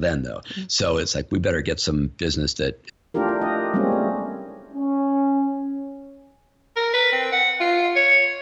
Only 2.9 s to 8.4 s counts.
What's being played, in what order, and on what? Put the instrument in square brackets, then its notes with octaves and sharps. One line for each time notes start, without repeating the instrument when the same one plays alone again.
[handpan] A3 D4 E4 F4 G4 A#4
D4
D#5
G3 G#3 A#3 C4 C#4
A3
[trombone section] C#4
[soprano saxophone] A#4
B4
C4
F#5
F4
C#5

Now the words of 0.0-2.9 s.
then, though. Mm-hmm. So it's like we better get some business that